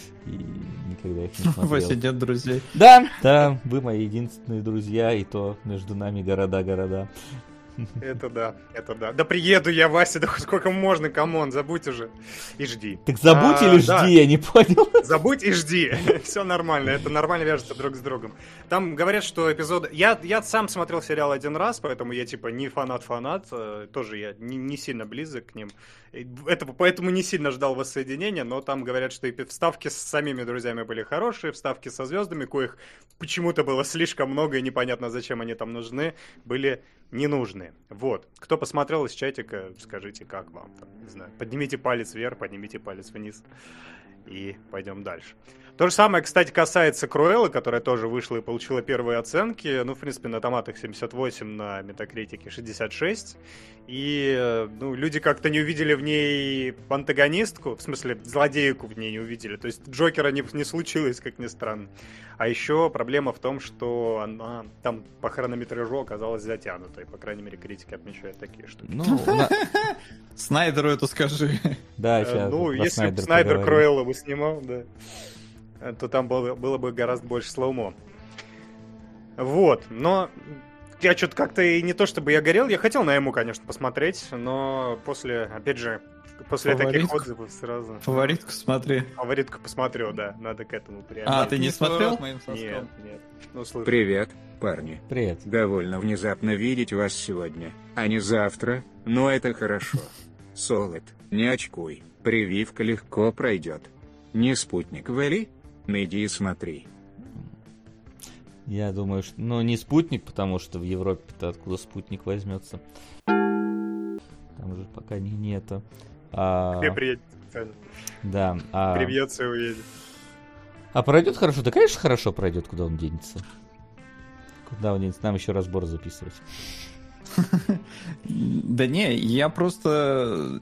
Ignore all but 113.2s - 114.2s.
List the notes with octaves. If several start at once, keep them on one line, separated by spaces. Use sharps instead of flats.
G#3 E4 G4